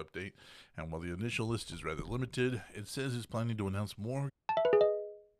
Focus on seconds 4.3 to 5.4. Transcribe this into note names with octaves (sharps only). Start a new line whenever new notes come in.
A5
E5
B4
G#4
D#5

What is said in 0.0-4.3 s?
update. And while the initial list is rather limited, it says it's planning to announce more